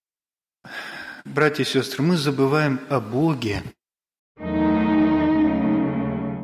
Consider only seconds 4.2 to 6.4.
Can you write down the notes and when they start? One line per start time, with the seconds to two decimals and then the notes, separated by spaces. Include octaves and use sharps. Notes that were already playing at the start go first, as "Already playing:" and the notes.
4.39 E2 D#3 F#3 A3 D#4
5.33 D#2 C#3 F#3 A3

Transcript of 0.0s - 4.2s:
Братья и сестры, мы забываем о Боге.